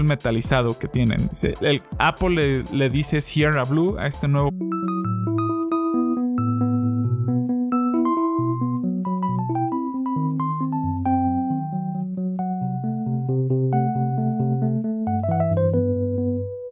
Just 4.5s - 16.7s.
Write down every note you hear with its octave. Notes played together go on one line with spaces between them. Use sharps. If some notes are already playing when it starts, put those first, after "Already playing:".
Already playing: F#3
E4
E6
F#3
D#6
A2 E6
E4
D#6
E4
E4 D#6
B3
B3
A2 E6
B3
A2
B2
B3
B3
B3 E6
E4
C6
E4
B2
B3
F#3
F#3 B5
B5
B2
A5
E4
G5
C4 B5
C4
B5
D#3
D#3 C6
C4
A5
F#2
C4 G5
F#3
D#3
F#3
F#3
F#3
F#3 F#5
C3
A3
C3
C3
C3
A3 F#5
C3
A3
C3
A3
A3
G2 F#5
E5
E3 F#5
E5
G2
C5
B3 B4
G2
B3